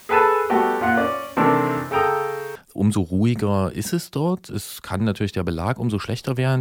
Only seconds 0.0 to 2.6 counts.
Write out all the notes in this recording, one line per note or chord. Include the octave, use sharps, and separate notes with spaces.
G#4 A4 B4 G#5 A5
G3 A3 B3 F#4 G4
A#2 F4 F#5
C#4 D5
C3 D#3 E3 A3 C4 D4
C#3 A4 G5 A#5 D#6